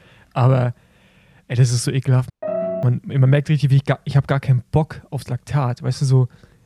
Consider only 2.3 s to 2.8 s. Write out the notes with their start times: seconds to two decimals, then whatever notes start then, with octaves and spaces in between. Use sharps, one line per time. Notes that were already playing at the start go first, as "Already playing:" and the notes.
2.42 D#5
2.47 F#3 E5
2.62 F#3